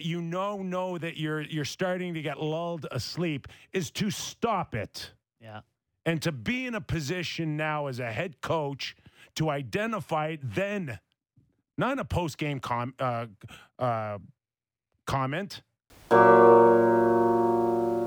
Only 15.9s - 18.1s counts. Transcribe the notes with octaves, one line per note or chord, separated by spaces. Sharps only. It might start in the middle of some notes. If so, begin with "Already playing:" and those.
A#2 F#3 E5 D6